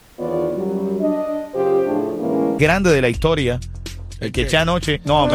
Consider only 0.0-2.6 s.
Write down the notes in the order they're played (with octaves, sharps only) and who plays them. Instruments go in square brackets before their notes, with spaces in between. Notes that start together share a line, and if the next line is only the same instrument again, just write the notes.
[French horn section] E2 D#3 B3 F4 C#5 D5
F#2 F#3 G3
D4 D#5
F#2 C#3 F4 G4 C5
A2 F3 A3 D4 G#4
A2 D3 E3 G#3 A#3 C#4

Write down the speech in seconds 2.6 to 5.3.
grande de la historia. El que eché anoche. No, me